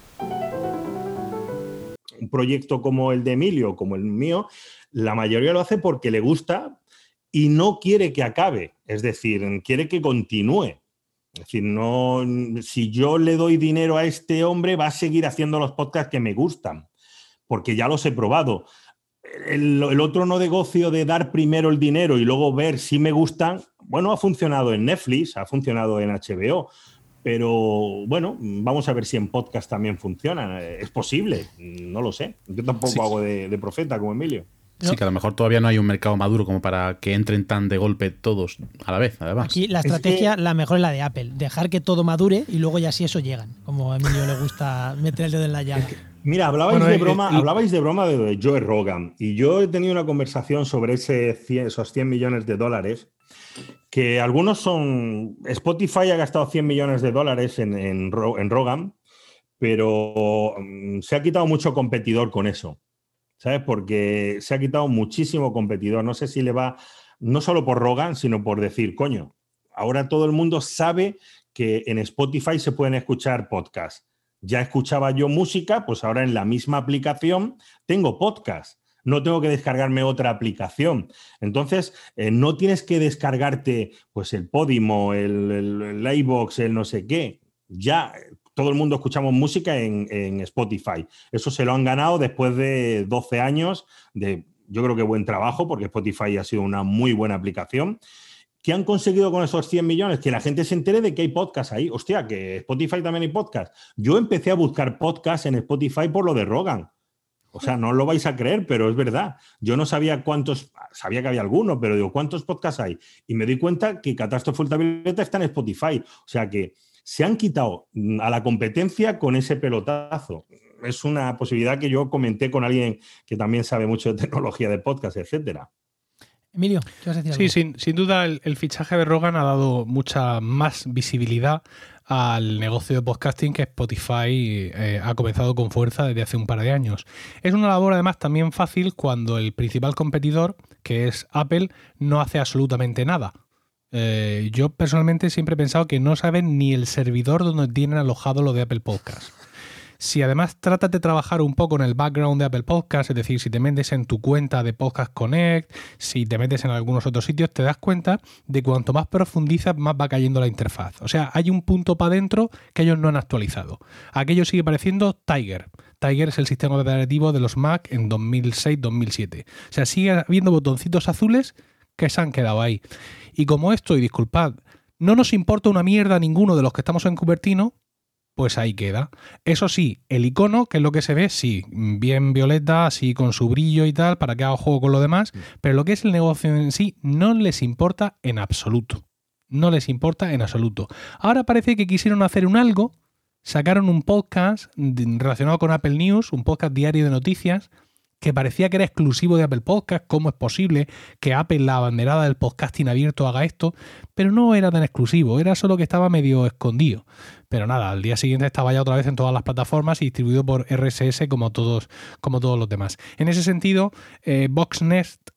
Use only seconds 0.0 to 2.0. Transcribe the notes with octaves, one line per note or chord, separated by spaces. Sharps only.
C3 F#3 A3 G5
F#5
E5
A2 E3 A3 C5
F#4
E4
C3 G3 E4
F#4
G4
A2 G3 F#4
A4
D3 G3 B4
A2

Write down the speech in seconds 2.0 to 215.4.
un proyecto como el de Emilio, como el mío, la mayoría lo hace porque le gusta y no quiere que acabe, es decir, quiere que continúe. Es decir, no, si yo le doy dinero a este hombre, va a seguir haciendo los podcasts que me gustan, porque ya los he probado. El, otro no negocio de dar primero el dinero y luego ver si me gustan, bueno, ha funcionado en Netflix, ha funcionado en HBO, pero bueno, vamos a ver si en podcast también funciona. Es posible, no lo sé. Yo tampoco hago de profeta como Emilio. Sí, que a lo mejor todavía no hay un mercado maduro como para que entren tan de golpe todos a la vez, además. Aquí la estrategia, la mejor es la de Apple, dejar que todo madure y luego ya si eso llegan, como a Emilio le gusta meter el dedo en la llaga. Mira, hablabais, de broma, hablabais de broma de Joe Rogan y yo he tenido una conversación sobre ese esos 100 millones de dólares que algunos son... Spotify ha gastado 100 millones de dólares en, en Rogan, pero mm, se ha quitado mucho competidor con eso. ¿Sabes? Porque se ha quitado muchísimo competidor. No sé si le va, no solo por Rogan, sino por decir, coño, ahora todo el mundo sabe que en Spotify se pueden escuchar podcasts. Ya escuchaba yo música, pues ahora en la misma aplicación tengo podcast. No tengo que descargarme otra aplicación. Entonces, eh, no tienes que descargarte pues el Podimo, el, el, el el no sé qué. Ya todo el mundo escuchamos música en, Spotify. Eso se lo han ganado después de 12 años de, yo creo que buen trabajo, porque Spotify ha sido una muy buena aplicación. ¿Qué han conseguido con esos 100 millones? Que la gente se entere de que hay podcast ahí. Hostia, que Spotify también hay podcast. Yo empecé a buscar podcast en Spotify por lo de Rogan. O sea, no lo vais a creer, pero es verdad. Yo no sabía cuántos, sabía que había algunos, pero digo, ¿cuántos podcasts hay? Y me di cuenta que Catástrofe Ultravioleta está en Spotify. O sea que se han quitado mm, a la competencia con ese pelotazo. Es una posibilidad que yo comenté con alguien que también sabe mucho de tecnología de podcast, etcétera. Emilio, ¿qué vas a decir? Sí, sin, duda el, fichaje de Rogan ha dado mucha más visibilidad al negocio de podcasting que Spotify eh, ha comenzado con fuerza desde hace un par de años. Es una labor además también fácil cuando el principal competidor, que es Apple, no hace absolutamente nada. Eh, yo personalmente siempre he pensado que no saben ni el servidor donde tienen alojado lo de Apple Podcast. Si además tratas de trabajar un poco en el background de Apple Podcast, es decir, si te metes en tu cuenta de Podcast Connect, si te metes en algunos otros sitios, te das cuenta de cuanto más profundizas, más va cayendo la interfaz. O sea, hay un punto para adentro que ellos no han actualizado. Aquello sigue pareciendo Tiger. Tiger es el sistema operativo de los Mac en 2006-2007. O sea, sigue habiendo botoncitos azules que se han quedado ahí. Y como esto, y disculpad, no nos importa una mierda a ninguno de los que estamos en Cupertino, pues ahí queda. Eso sí, el icono, que es lo que se ve, sí, bien violeta, así con su brillo y tal, para que haga juego con lo demás, mm. pero lo que es el negocio en sí no les importa en absoluto. No les importa en absoluto. Ahora parece que quisieron hacer un algo, sacaron un podcast relacionado con Apple News, un podcast diario de noticias, que parecía que era exclusivo de Apple Podcast, cómo es posible que Apple, la abanderada del podcasting abierto, haga esto, pero no era tan exclusivo, era solo que estaba medio escondido. Pero nada, al día siguiente estaba ya otra vez en todas las plataformas y distribuido por RSS como todos, como todos los demás. En ese sentido, eh, Voxnest